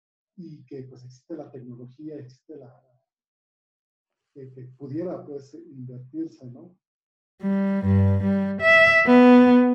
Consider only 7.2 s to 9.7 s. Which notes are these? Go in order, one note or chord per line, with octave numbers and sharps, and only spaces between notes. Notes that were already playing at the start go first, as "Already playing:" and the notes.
G3
G2
G3
E5
B3